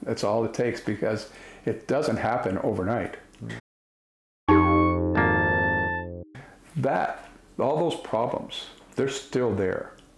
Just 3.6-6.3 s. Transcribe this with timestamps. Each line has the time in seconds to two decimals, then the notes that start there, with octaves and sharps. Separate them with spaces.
4.49 F2 D#4 G4 C#6
5.15 G#1 A#3 A5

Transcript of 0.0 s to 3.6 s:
That's all it takes because it doesn't happen overnight.